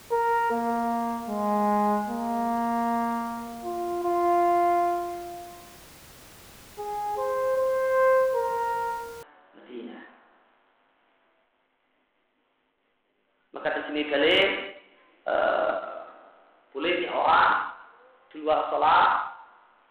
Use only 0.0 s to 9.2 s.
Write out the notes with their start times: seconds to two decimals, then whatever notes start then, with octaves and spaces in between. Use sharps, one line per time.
0.11 A#4
0.51 A#3
1.29 G#3
2.07 A#3
3.64 F4
4.04 F4
6.78 G#4
7.17 C5
7.57 C5
8.35 A#4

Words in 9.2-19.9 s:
Madinah. Maka di sini dalil uh, bolehnya orang di luar sholat